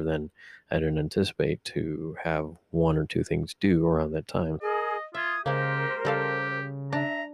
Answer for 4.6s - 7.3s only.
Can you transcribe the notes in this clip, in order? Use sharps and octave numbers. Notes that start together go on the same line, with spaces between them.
G#4 A#4 D#5
F4 E5 D#6 G#6
C#3 G#3 A#3 G4 A#4 C5
C#3 G3 G4 A4 F5
D4 E5 A#5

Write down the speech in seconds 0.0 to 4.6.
than I didn't anticipate to have one or two things due around that time.